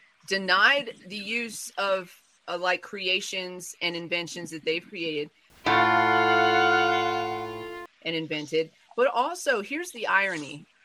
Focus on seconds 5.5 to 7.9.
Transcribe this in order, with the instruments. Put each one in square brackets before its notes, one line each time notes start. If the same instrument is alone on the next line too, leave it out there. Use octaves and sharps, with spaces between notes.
[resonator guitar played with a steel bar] A2 [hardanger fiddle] F4 [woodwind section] F5 [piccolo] F#5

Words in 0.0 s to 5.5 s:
denied the use of uh, like creations and inventions that they've created